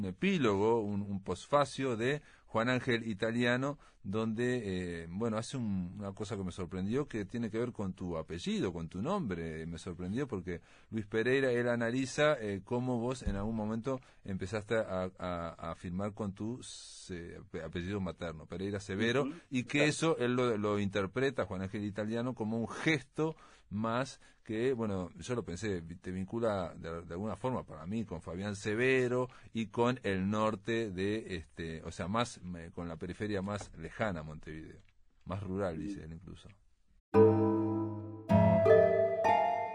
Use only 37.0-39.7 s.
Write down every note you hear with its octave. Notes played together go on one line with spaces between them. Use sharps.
G#2 C#4 E4 A4 B5
F2 G#2 F3 E5
G4 A4 A#4 D#5
A#4 E5 F5 G#5 A5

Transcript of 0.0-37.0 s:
epílogo, un posfacio de Juan Ángel Italiano, donde, eh, bueno, hace una cosa que me sorprendió que tiene que ver con tu apellido, con tu nombre. Me sorprendió porque Luis Pereira, él analiza eh, cómo vos en algún momento empezaste a, a, firmar con tu apellido materno, Pereira Severo, y que eso él lo, lo interpreta, Juan Ángel Italiano, como un gesto más que, bueno, yo lo pensé, te vincula de, alguna forma para mí con Fabián Severo y con el norte de, este, o sea, más con la periferia más lejana a Montevideo, más rural, dice él incluso.